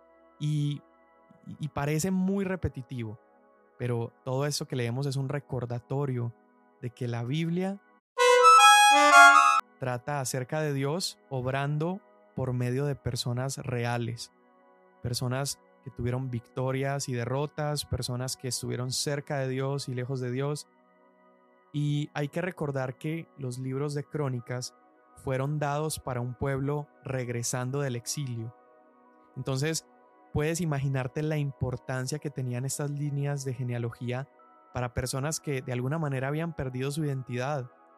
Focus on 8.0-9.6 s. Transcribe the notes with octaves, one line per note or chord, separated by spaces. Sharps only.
B4 C5
E6
G#5
D4
F5 G#5 C#6
D#6 E6